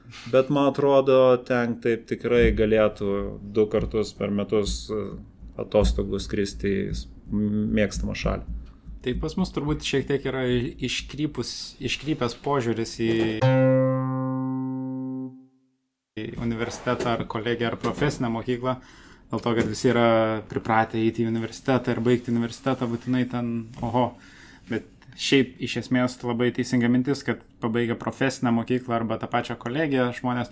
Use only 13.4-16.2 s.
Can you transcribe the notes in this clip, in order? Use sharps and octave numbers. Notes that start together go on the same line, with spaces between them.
C3 C4